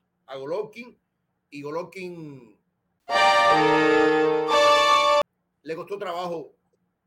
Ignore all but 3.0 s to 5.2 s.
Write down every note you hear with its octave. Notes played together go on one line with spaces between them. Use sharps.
D5 F5 G5 A#5
D#3 A4
D5 A5 C#6 D6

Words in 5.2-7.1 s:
le costó trabajo